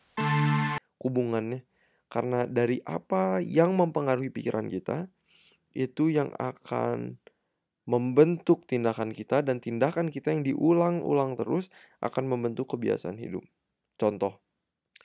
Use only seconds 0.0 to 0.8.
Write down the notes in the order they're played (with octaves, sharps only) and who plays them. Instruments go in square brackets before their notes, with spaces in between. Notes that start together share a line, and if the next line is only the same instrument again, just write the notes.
[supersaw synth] D3 A3 A5 C6